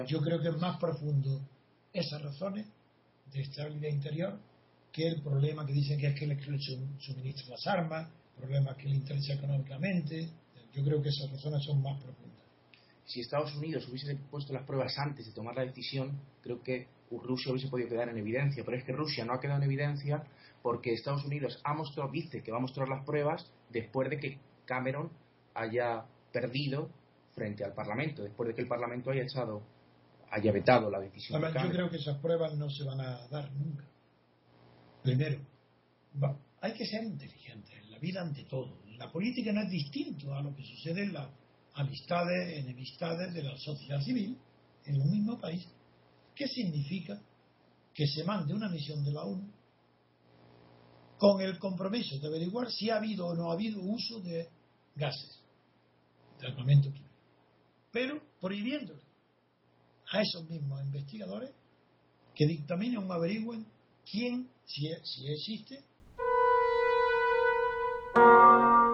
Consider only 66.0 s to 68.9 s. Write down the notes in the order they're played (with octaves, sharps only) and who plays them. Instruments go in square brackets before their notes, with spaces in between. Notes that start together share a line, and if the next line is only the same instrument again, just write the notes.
[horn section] A#4 B4
[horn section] C#3 F#4 C5 [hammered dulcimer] A#3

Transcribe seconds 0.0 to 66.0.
Yo creo que es más profundo esas razones de estabilidad interior que el problema que dicen que es que le suministra las armas, problemas que le interesa económicamente. Yo creo que esas razones son más profundas si Estados Unidos hubiese puesto las pruebas antes de tomar la decisión, creo que Rusia hubiese podido quedar en evidencia. Pero es que Rusia no ha quedado en evidencia porque Estados Unidos ha mostrado, dice que va a mostrar las pruebas después de que Cameron haya perdido frente al Parlamento, después de que el Parlamento haya echado, haya vetado la decisión. de yo creo que esas pruebas no se van a dar nunca. Primero, hay que ser inteligente en la vida ante todo. La política no es distinto a lo que sucede en la amistades, enemistades de la sociedad civil en un mismo país. ¿Qué significa que se mande una misión de la ONU con el compromiso de averiguar si ha habido o no ha habido uso de gases, de armamento químico, pero prohibiéndole a esos mismos investigadores que dictaminen o averigüen quién, si, si existe,